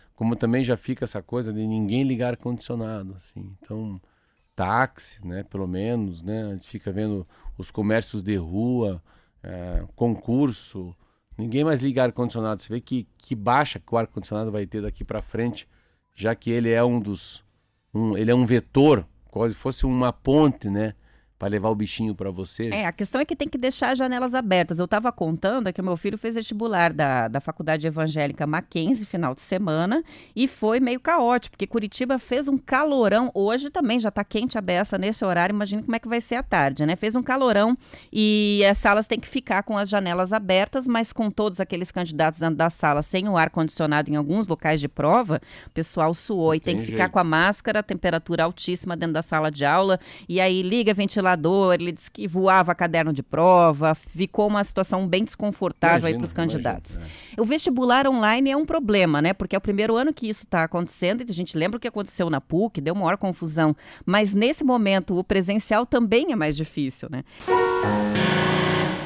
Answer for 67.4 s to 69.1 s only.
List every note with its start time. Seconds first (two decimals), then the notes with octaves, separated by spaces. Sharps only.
67.48 F#4 A#4 B5
67.83 G#2
68.15 D#3 F#3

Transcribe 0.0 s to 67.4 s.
como também já fica essa coisa de ninguém ligar ar-condicionado, assim. Então, táxi, né? Pelo menos, né? A gente fica vendo os comércios de rua é, concurso, ninguém mais liga ar-condicionado. Você vê que, que baixa que o ar-condicionado vai ter daqui para frente, já que ele é um dos. Um, ele é um vetor, quase fosse uma ponte, né? Para levar o bichinho para você? É, a questão é que tem que deixar as janelas abertas. Eu estava contando é que o meu filho fez vestibular da, da Faculdade Evangélica Mackenzie final de semana e foi meio caótico, porque Curitiba fez um calorão. Hoje também já está quente a beça nesse horário, imagina como é que vai ser à tarde, né? Fez um calorão e as salas têm que ficar com as janelas abertas, mas com todos aqueles candidatos dentro da sala sem o ar-condicionado em alguns locais de prova, o pessoal suou Não e tem, tem que jeito. ficar com a máscara, temperatura altíssima dentro da sala de aula, e aí liga ventilador ele disse que voava caderno de prova, ficou uma situação bem desconfortável aí para os candidatos. é. O vestibular online é um problema, né? Porque é o primeiro ano que isso está acontecendo e a gente lembra o que aconteceu na PUC, deu maior confusão. Mas nesse momento o presencial também é mais difícil, né?